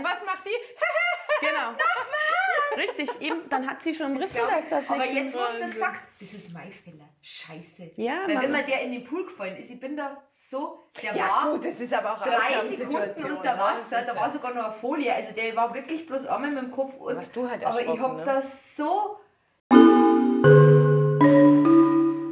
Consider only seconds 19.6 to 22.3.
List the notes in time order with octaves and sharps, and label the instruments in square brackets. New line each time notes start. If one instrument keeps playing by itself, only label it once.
[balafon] B3 C#4 E4 G4 A4
D3 G#4 B4
D4 C#5
E4